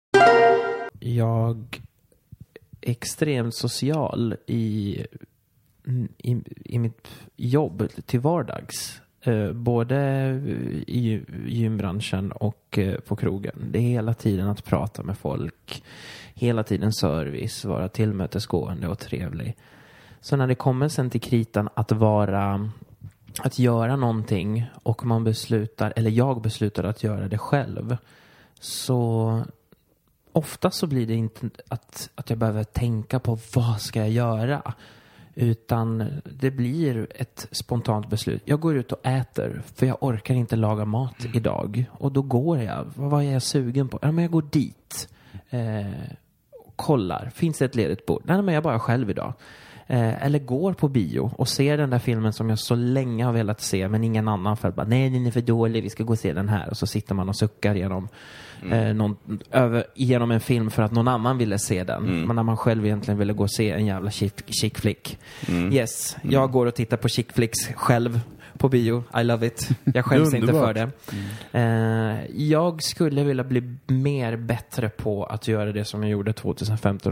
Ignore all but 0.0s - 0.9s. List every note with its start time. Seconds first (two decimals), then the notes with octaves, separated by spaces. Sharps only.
0.14 G4
0.20 F5
0.26 A#4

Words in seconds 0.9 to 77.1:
jag är extremt social i, mm, i, i mitt jobb till vardags. Eh, både i gymbranschen och eh, på krogen. Det är hela tiden att prata med folk. Hela tiden service, vara tillmötesgående och trevlig. Så när det kommer sen till kritan att vara att göra någonting och man beslutar, eller jag beslutar att göra det själv. Så ofta så blir det inte att, att jag behöver tänka på vad ska jag göra. Utan det blir ett spontant beslut. Jag går ut och äter för jag orkar inte laga mat idag. Och då går jag. Vad är jag sugen på? Ja, men jag går dit. Eh, och kollar. Finns det ett ledigt bord? Nej, men jag är bara själv idag. Eh, eller går på bio och ser den där filmen som jag så länge har velat se men ingen annan för att bara nej den är för dålig, vi ska gå och se den här. Och så sitter man och suckar genom, eh, någon, över, genom en film för att någon annan ville se den. Men när man själv egentligen ville gå och se en jävla chick, chick flick. Yes, jag går och tittar på chick flicks själv på bio. I love it. Jag skäms inte för det. Eh, jag skulle vilja bli mer bättre på att göra det som jag gjorde 2015,